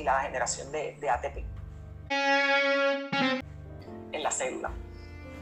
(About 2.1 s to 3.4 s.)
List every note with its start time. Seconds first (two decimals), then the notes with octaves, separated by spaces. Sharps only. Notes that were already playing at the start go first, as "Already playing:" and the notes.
Already playing: C#4
3.13 C#4
3.21 C4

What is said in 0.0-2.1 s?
la generación de, de ATP